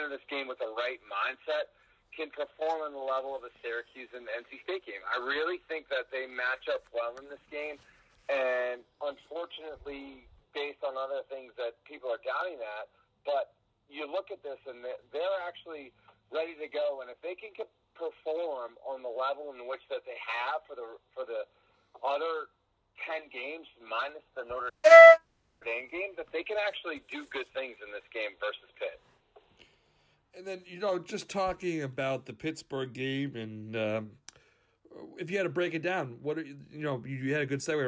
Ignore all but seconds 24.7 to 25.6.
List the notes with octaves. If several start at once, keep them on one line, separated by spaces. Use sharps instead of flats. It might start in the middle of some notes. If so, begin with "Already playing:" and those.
D#5
E5